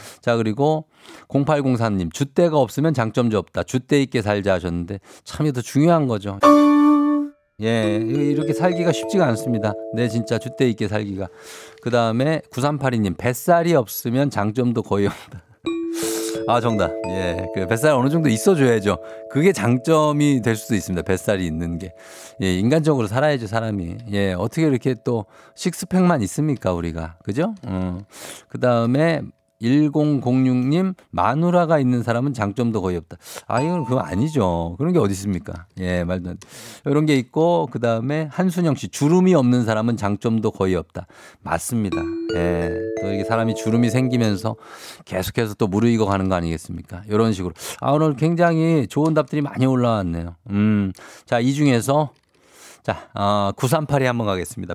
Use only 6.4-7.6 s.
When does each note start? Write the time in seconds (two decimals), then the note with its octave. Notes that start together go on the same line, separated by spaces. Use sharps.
6.43 D4 D5 C#6 D6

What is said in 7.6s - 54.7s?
예. 이렇게 살기가 쉽지가 않습니다. 네, 진짜 줏대 있게 살기가. 그 다음에 9382님. 뱃살이 없으면 장점도 거의 없다. 아, 정답. 예. 그 뱃살 어느 정도 있어줘야죠. 그게 장점이 될 수도 있습니다. 뱃살이 있는 게. 예, 인간적으로 살아야죠, 사람이. 예, 어떻게 이렇게 또 식스팩만 있습니까, 우리가. 그죠? 어. 그 다음에 1006님, 마누라가 있는 사람은 장점도 거의 없다. 아, 이건 그거 아니죠. 그런 게 어디 있습니까? 예, 말도 안 돼. 이런 게 있고, 그 다음에 한순영 씨, 주름이 없는 사람은 장점도 거의 없다. 맞습니다. 예. 또 이렇게 사람이 주름이 생기면서 계속해서 또 무르익어 가는 거 아니겠습니까? 이런 식으로. 아, 오늘 굉장히 좋은 답들이 많이 올라왔네요. 음. 자, 이 중에서 자, 아, 938에 한번 가겠습니다.